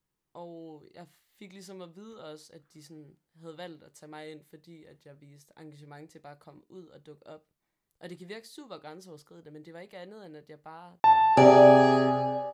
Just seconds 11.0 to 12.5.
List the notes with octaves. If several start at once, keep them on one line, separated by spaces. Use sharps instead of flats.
A5
C3 G#4 D5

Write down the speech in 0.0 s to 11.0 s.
og jeg fik ligesom at vide også, at de sådan havde valgt at tage mig ind, fordi at jeg viste engagement til bare at komme ud og dukke op. Og det kan virke super grænseoverskridende, men det var ikke andet end, at jeg bare,